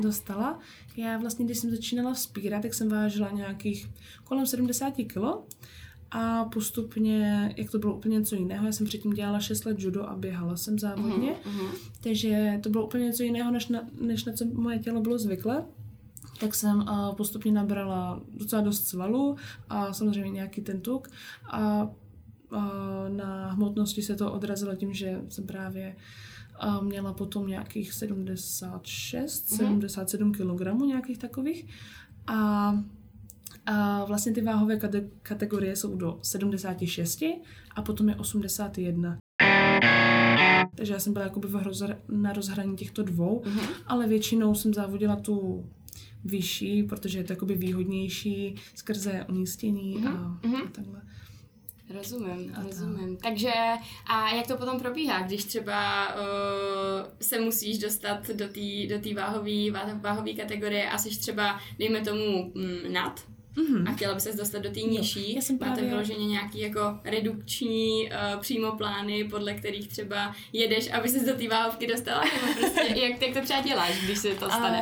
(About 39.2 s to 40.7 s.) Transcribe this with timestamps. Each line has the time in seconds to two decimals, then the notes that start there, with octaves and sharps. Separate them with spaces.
39.41 D#2 G3
39.83 A#2 C#5
40.38 D3 F#3